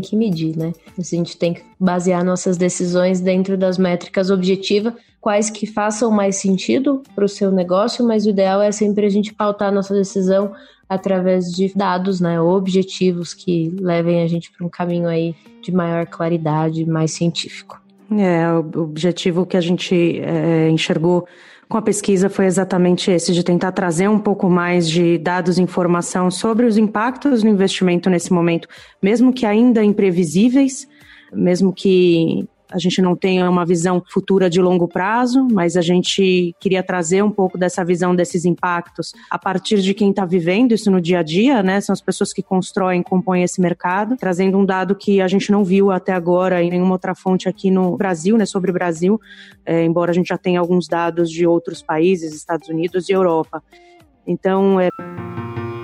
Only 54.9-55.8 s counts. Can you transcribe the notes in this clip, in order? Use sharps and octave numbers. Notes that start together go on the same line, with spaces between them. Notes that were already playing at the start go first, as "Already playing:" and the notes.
Already playing: E6
F3
A#2
A#2
A#2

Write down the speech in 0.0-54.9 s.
que medir, né? A gente tem que basear nossas decisões dentro das métricas objetivas, quais que façam mais sentido para o seu negócio, mas o ideal é sempre a gente pautar a nossa decisão através de dados, né, objetivos que levem a gente para um caminho aí de maior claridade, mais científico. É, o objetivo que a gente é, enxergou com a pesquisa foi exatamente esse, de tentar trazer um pouco mais de dados e informação sobre os impactos do investimento nesse momento, mesmo que ainda imprevisíveis, mesmo que a gente não tenha uma visão futura de longo prazo, mas a gente queria trazer um pouco dessa visão desses impactos a partir de quem está vivendo isso no dia a dia, né? São as pessoas que constroem, compõem esse mercado, trazendo um dado que a gente não viu até agora em nenhuma outra fonte aqui no Brasil, né? Sobre o Brasil, é, embora a gente já tenha alguns dados de outros países, Estados Unidos e Europa. Então, é